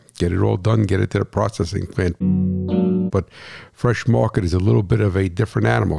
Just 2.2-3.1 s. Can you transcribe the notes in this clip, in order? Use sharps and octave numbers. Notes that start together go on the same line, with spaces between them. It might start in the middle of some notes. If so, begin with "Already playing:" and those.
Already playing: F#2 D3 F#3 B3
G#2 F#3 A#3 D4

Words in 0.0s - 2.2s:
get it all done, get it to the processing plant.